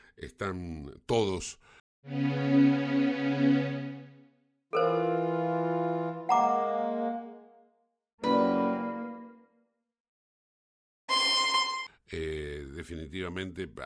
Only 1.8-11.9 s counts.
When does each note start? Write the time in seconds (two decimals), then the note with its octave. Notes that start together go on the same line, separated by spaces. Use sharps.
2.02 C#3 B3 C#4
4.73 E3 F4 A4 A#4 C5
6.29 G#3 A#3 F#5 A#5 D6
8.24 F#1 F#3 G3 A#3 B4 D5
11.10 C6